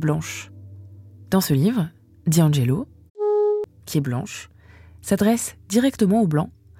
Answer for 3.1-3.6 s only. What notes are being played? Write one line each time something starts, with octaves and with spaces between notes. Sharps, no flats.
G#4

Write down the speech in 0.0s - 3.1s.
blanche. Dans ce livre, D'Angelo,